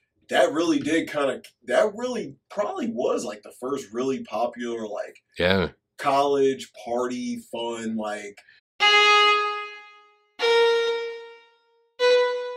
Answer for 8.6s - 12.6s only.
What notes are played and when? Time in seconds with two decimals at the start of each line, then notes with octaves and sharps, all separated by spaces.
8.80 G#4
10.40 A#4
12.00 B4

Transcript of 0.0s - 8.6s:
that really did kind of that really probably was like the first really popular like Yeah, college party fun like